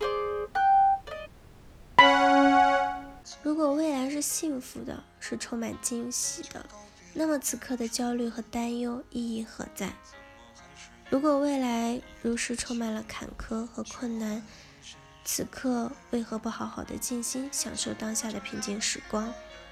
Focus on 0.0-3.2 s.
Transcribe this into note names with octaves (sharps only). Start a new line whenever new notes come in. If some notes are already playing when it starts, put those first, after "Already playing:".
G#4 C5 D5
G5 F#6
D5 D#5
C#4 F#5 B5